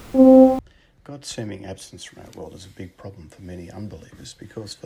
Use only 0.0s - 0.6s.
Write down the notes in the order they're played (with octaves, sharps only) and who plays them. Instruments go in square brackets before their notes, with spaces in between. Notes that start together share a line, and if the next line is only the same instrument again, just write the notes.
[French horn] C4